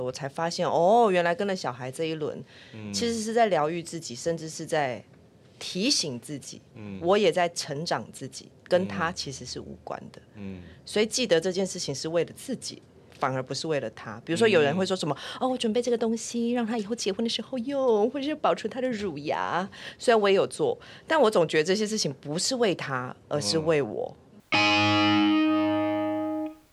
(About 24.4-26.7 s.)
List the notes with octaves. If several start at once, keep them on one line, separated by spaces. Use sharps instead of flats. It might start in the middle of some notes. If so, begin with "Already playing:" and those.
D#4 G#5